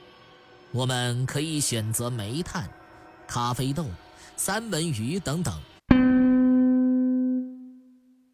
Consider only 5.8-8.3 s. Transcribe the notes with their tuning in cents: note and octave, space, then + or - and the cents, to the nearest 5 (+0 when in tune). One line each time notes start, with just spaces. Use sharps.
C4 -45